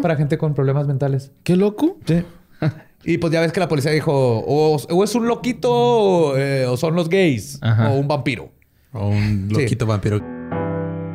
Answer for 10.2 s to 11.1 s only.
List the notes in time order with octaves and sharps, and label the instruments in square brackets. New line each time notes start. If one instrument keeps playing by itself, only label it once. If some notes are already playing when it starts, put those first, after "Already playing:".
Already playing: [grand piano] E2 B2
G2 E3